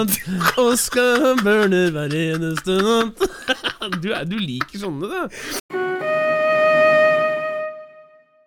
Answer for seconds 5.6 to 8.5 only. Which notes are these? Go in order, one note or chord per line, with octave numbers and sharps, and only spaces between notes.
F#4
D#5